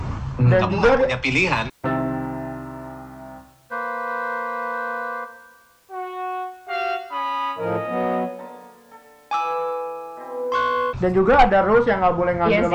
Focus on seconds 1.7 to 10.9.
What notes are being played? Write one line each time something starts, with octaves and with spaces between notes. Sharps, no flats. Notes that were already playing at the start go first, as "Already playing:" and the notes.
C2 C3 D#3 C4 E6 A6
A#3 B4 C5
F#4
F#4 G4 F5
C#4 B5 D#6
A2 F3 C#4 A#4 D#5
F#3 B3
D3 A#3 A5
A4
E3 G#5 D6 E6
B2 C4
E3 C6 C#6 F#6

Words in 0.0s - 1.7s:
Dan kamu juga nggak punya pilihan.